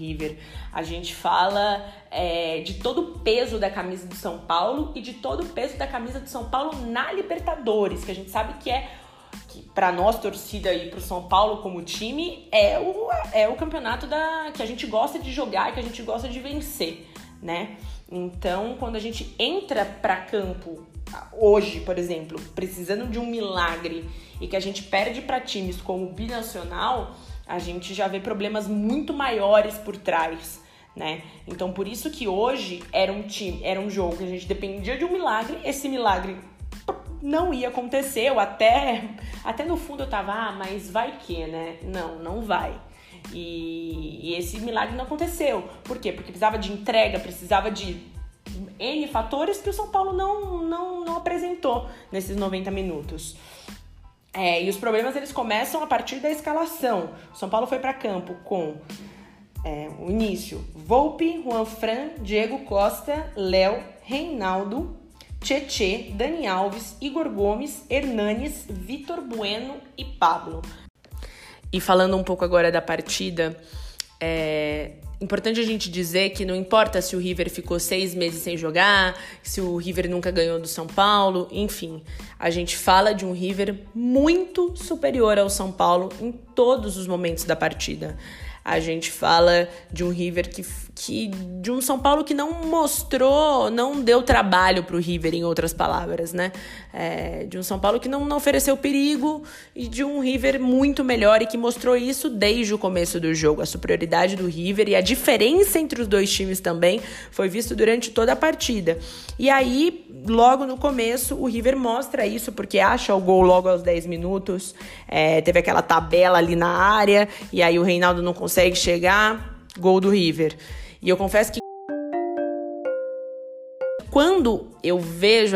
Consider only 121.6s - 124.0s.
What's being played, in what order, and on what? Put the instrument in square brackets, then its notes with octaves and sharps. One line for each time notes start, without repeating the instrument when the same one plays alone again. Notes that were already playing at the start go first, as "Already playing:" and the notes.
Already playing: [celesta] G4 G5
D4 D5
F4 F5
D4 D5
C5
C5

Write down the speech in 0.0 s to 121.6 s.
River. A gente fala é, de todo o peso da camisa do São Paulo e de todo o peso da camisa do São Paulo na Libertadores, que a gente sabe que é que para nós torcida e para o São Paulo como time é o, é o campeonato da que a gente gosta de jogar, que a gente gosta de vencer, né? Então, quando a gente entra para campo hoje, por exemplo, precisando de um milagre e que a gente perde para times como o binacional, a gente já vê problemas muito maiores por trás, né? Então por isso que hoje era um time, era um jogo que a gente dependia de um milagre, esse milagre não ia acontecer, eu até até no fundo eu tava, ah, mas vai que, né? Não, não vai. E, e esse milagre não aconteceu. Por quê? Porque precisava de entrega, precisava de N fatores que o São Paulo não, não, não apresentou nesses 90 minutos. É, e os problemas eles começam a partir da escalação. O São Paulo foi para campo com é, o início: Volpe, Juan Fran, Diego Costa, Léo, Reinaldo, Tietê, Dani Alves, Igor Gomes, Hernanes, Vitor Bueno e Pablo. E falando um pouco agora da partida, é, Importante a gente dizer que não importa se o River ficou seis meses sem jogar, se o River nunca ganhou do São Paulo, enfim. A gente fala de um River muito superior ao São Paulo em todos os momentos da partida. A gente fala de um River que, que de um São Paulo que não mostrou, não deu trabalho para o River, em outras palavras, né? É, de um São Paulo que não, não ofereceu perigo e de um River muito melhor e que mostrou isso desde o começo do jogo. A superioridade do River e a diferença entre os dois times também foi visto durante toda a partida. E aí, logo no começo, o River mostra isso porque acha o gol logo aos 10 minutos. É, teve aquela tabela ali na área e aí o Reinaldo não consegue consegue chegar, gol do River. E eu confesso que